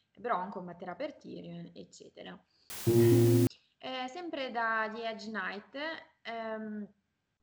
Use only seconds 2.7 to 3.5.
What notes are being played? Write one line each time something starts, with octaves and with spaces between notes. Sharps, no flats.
A#2
C4